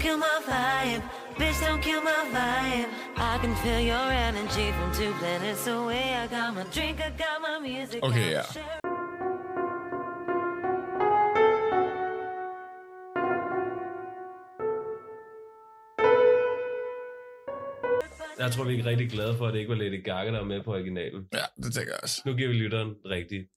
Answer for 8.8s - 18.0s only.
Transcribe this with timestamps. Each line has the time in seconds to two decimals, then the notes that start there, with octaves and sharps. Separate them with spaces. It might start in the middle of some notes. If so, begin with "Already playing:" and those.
8.84 F4
9.21 F#4
9.57 F4
9.92 F4
10.28 F4
10.64 F#4
10.95 F#4
11.00 G#4
11.35 A4
11.72 F#4
13.16 F4
13.23 F#4
13.31 F4
13.51 F#4
14.59 A4
15.99 A4
16.04 B4
17.48 C#5
17.83 B4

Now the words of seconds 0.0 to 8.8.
kill my vibe. Bitch, don't kill my vibe. I can feel your energy from two planets away. I got my drink, I got my music. Okay, I'll